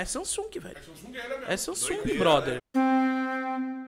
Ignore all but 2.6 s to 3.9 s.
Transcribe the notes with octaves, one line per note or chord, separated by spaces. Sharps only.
C4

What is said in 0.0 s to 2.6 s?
É Samsung, velho. Samsung era mesmo. É Samsung, brother.